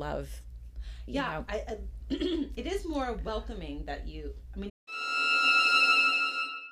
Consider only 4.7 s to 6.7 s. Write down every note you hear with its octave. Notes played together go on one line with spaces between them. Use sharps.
E6 F6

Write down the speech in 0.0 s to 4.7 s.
love yeah, I, I, it is more welcoming that you. I mean,